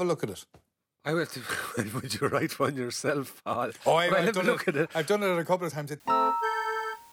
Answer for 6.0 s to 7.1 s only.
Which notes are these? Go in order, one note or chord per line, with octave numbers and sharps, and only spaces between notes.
A3 C4 A#5 E6
A4 G6